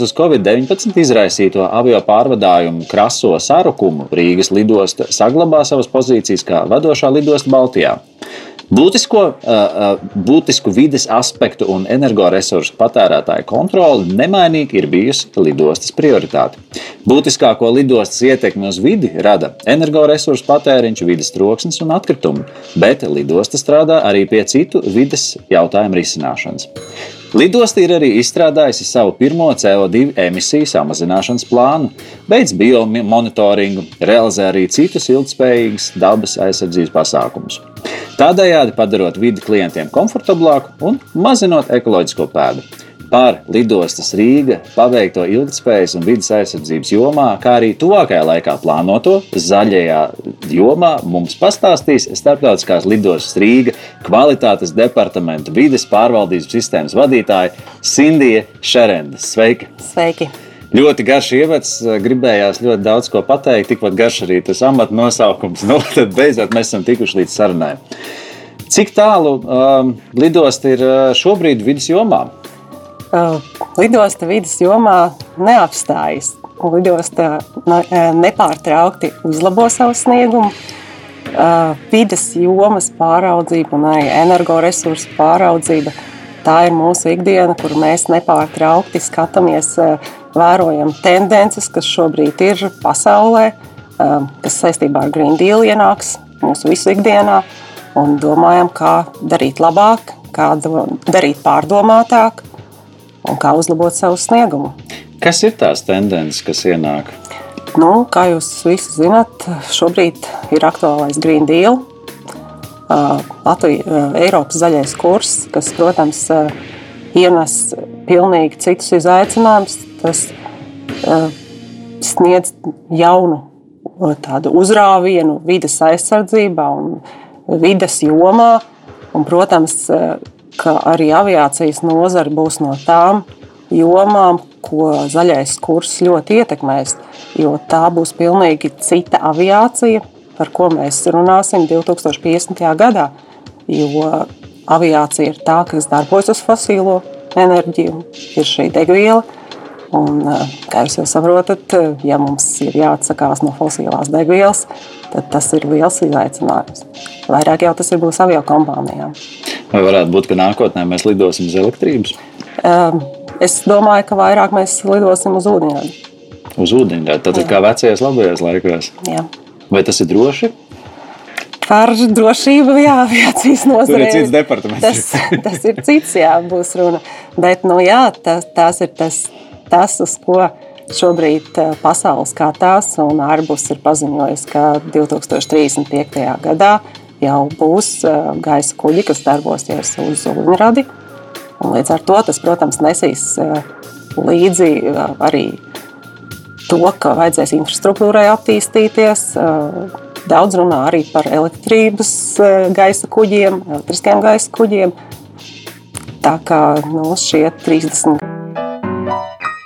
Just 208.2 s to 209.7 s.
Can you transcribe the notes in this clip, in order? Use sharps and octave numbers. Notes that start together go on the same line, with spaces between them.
E3 G3
B3 D5 E5 G#5
G2 B2 F#3 C6
D5 E5 F#5 A#5 B5
D#6 A#6 B6 D7 D#7